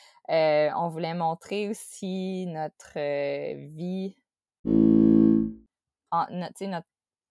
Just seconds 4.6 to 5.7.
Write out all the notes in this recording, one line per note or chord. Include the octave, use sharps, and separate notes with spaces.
A1